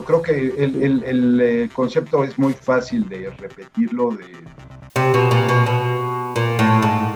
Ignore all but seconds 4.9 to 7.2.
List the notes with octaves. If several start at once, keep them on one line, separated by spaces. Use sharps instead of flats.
C3
B2
A#2
B2
B2
A#2
A2
G#2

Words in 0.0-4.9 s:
Creo que el, eh, concepto es muy fácil de repetirlo, de,